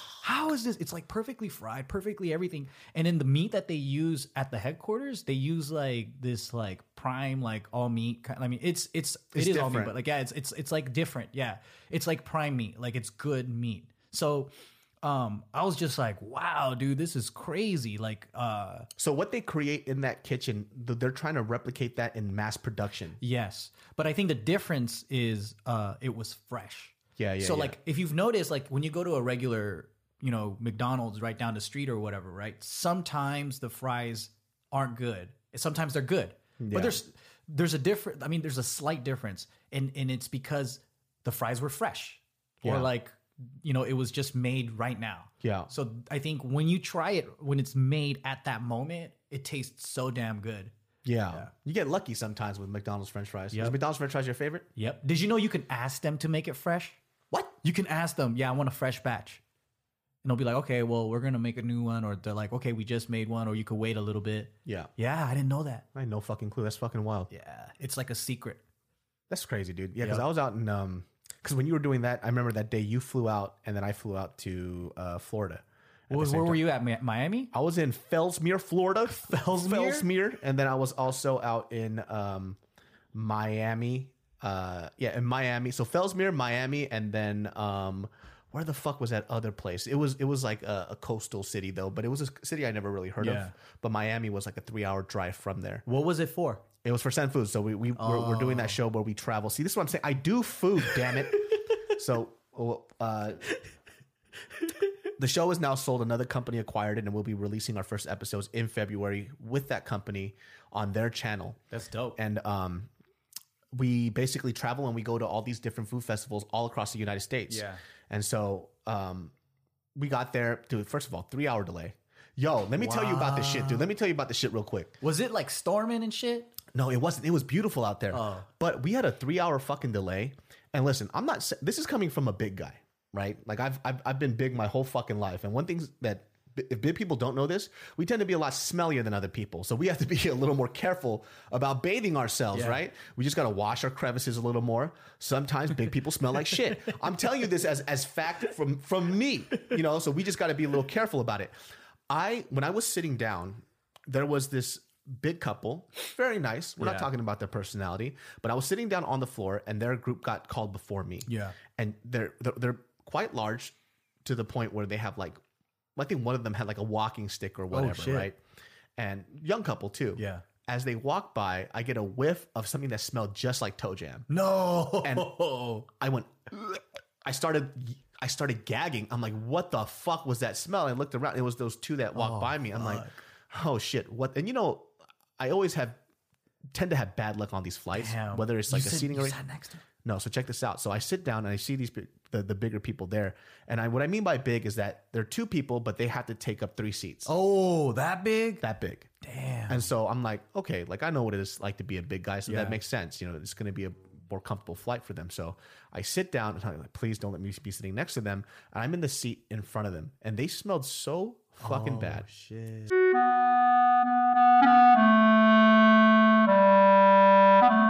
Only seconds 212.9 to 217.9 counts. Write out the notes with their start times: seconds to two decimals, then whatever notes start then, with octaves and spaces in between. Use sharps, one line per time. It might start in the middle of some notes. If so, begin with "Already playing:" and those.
Already playing: F#4
213.14 B3
214.04 B3
214.35 B3
214.62 C#4
214.65 B3
214.96 A3
216.47 G3
217.62 B3
217.70 A3